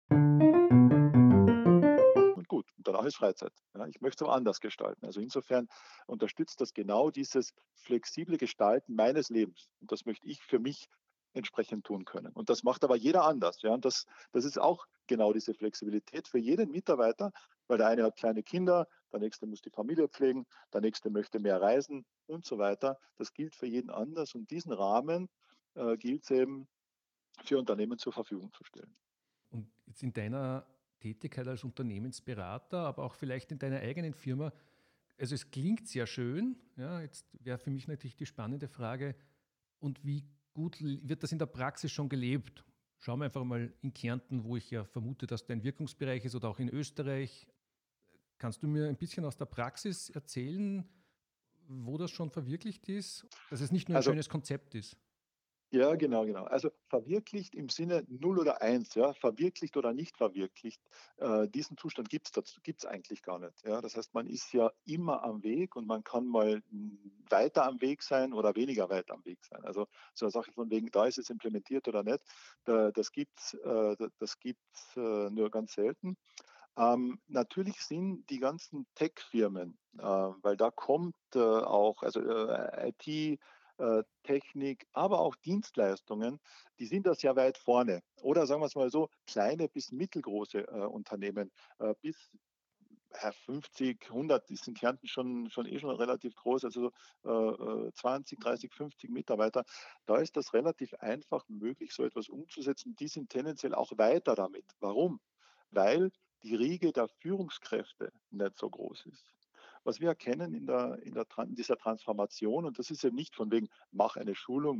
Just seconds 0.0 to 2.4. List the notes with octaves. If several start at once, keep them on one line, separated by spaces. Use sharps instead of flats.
D3
D#4
F4
B2
D3
B2
G2
A#3
F3
D4
C5
G4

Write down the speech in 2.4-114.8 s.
und gut, und danach ist Freizeit. Ja. Ich möchte es aber anders gestalten. Also insofern unterstützt das genau dieses flexible Gestalten meines Lebens. Und das möchte ich für mich entsprechend tun können. Und das macht aber jeder anders. Ja? Und das, das ist auch genau diese Flexibilität für jeden Mitarbeiter, weil der eine hat kleine Kinder, der nächste muss die Familie pflegen, der nächste möchte mehr reisen und so weiter. Das gilt für jeden anders. Und diesen Rahmen äh, gilt es eben für Unternehmen zur Verfügung zu stellen. Und jetzt in deiner Tätigkeit als Unternehmensberater, aber auch vielleicht in deiner eigenen Firma. Also es klingt sehr schön. Ja, jetzt wäre für mich natürlich die spannende Frage, und wie gut wird das in der Praxis schon gelebt? Schauen wir einfach mal in Kärnten, wo ich ja vermute, dass dein Wirkungsbereich ist, oder auch in Österreich. Kannst du mir ein bisschen aus der Praxis erzählen, wo das schon verwirklicht ist, dass es nicht nur ein also, schönes Konzept ist? Ja, genau, genau. Also verwirklicht im Sinne 0 oder 1, ja, verwirklicht oder nicht verwirklicht, äh, diesen Zustand gibt es eigentlich gar nicht. Ja. Das heißt, man ist ja immer am Weg und man kann mal weiter am Weg sein oder weniger weit am Weg sein. Also so eine Sache von wegen, da ist es implementiert oder nicht, da, das gibt es äh, das gibt's, äh, nur ganz selten. Ähm, natürlich sind die ganzen Tech-Firmen, äh, weil da kommt äh, auch, also äh, IT, Technik, aber auch Dienstleistungen, die sind da sehr weit vorne. Oder sagen wir es mal so, kleine bis mittelgroße äh, Unternehmen äh, bis 50, 100, die sind Kärnten schon, schon eh schon relativ groß, also äh, 20, 30, 50 Mitarbeiter. Da ist das relativ einfach möglich, so etwas umzusetzen. Die sind tendenziell auch weiter damit. Warum? Weil die Riege der Führungskräfte nicht so groß ist. Was wir erkennen in, der, in, der, in dieser Transformation, und das ist eben nicht von wegen, mach eine Schulung,